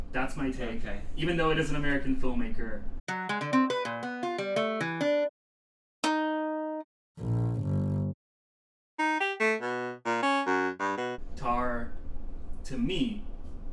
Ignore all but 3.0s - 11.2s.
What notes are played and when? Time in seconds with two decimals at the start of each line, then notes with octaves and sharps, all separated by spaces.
3.08 F#3
3.29 G#3
3.41 D3
3.53 C4
3.70 B4
3.85 A#2
4.03 B3
4.23 F4
4.38 G3
4.56 A3
4.81 E3
5.01 D4
6.04 D#4
7.20 A#1
7.62 G1
8.99 D#4
9.20 G4
9.40 A3
9.61 B2
10.06 A#2
10.22 C#4
10.46 F#2
10.80 G2
10.97 B2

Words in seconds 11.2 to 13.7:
Tar, to me,